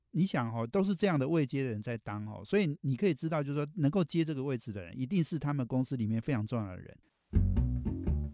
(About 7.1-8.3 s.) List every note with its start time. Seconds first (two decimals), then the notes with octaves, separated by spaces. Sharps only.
7.33 F#1 F#2
7.57 B1
7.85 F2 D#4
8.07 D2 D3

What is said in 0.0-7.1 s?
你想哦，都是这样的位阶的人在当哦，所以你可以知道，就是说能够接这个位置的人，一定是他们公司里面非常重要的人。